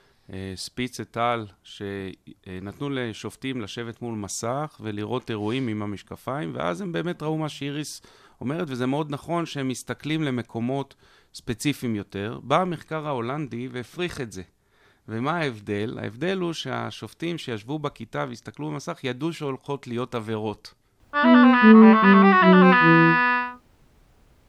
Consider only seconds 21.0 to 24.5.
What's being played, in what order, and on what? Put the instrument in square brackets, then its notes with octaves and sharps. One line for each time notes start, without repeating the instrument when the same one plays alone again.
[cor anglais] D4
[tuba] B3 [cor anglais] E4
[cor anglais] D4
C4
B3
[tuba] A3
[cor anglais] F#3
G3
A3
[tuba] G3 [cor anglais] B3
[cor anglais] A3
G4
F#4
[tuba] F#3 [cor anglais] E4
[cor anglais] D4
C4
B3
[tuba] E3